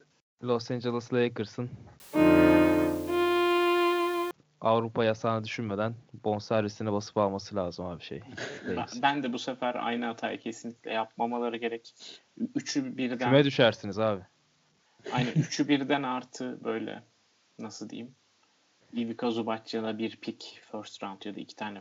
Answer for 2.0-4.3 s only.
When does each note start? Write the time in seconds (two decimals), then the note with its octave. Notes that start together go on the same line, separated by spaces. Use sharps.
2.15 F2 D3 F3 D#4
3.09 F4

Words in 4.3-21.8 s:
Avrupa yasağını düşünmeden bonservisine basıp alması lazım abi şey. Ben, de bu sefer aynı hatayı kesinlikle yapmamaları gerek. Üçü birden. Küme düşersiniz abi. Aynen üçü birden artı böyle nasıl diyeyim Ivica Zubac ya da bir pick first round ya da iki tane